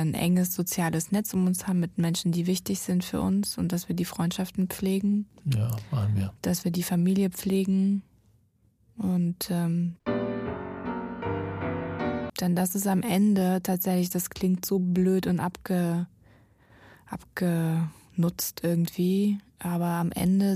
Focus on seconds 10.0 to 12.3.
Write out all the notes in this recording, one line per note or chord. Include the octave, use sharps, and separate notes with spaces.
A#1 A#2 G3 B3 D4 D5
F#1 F#2 C#3 F#3
B1 B2 F#3 A#3
G1 G2 E3 A#4
F#1 F#2 E3 B3
E2 B2 A#3 D4 F#4